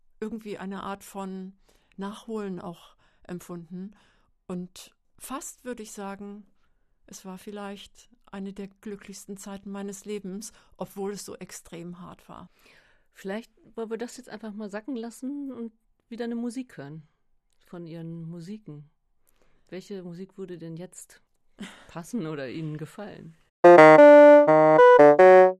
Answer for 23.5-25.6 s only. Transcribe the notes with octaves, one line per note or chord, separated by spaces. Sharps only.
F3
D#3
D4
D#3
B4
D3
F#3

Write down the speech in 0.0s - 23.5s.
irgendwie eine Art von Nachholen auch empfunden. Und fast würde ich sagen, es war vielleicht eine der glücklichsten Zeiten meines Lebens, obwohl es so extrem hart war. Vielleicht wollen wir das jetzt einfach mal sacken lassen und wieder eine Musik hören von Ihren Musiken. Welche Musik würde denn jetzt passen oder Ihnen gefallen?